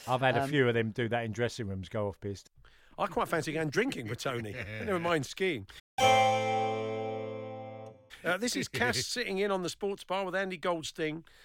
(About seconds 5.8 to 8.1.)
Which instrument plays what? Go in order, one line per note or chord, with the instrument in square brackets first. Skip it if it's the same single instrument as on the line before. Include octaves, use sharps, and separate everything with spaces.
[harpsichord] A2 C4 G5